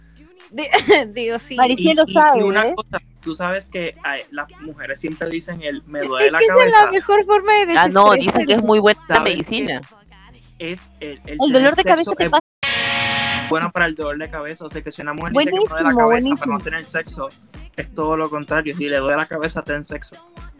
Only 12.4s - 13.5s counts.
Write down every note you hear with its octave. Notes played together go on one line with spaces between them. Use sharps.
A#3 C#4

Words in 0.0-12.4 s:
Di- Digo, sí. Y, y- una ¿eh? cosa, tú sabes que ay, las mujeres siempre dicen el me duele la que esa es cabeza. la mejor forma de Ah, no, dicen que es muy buena ¿Sabes medicina. es el, el, El dolor de cabeza te es pasa.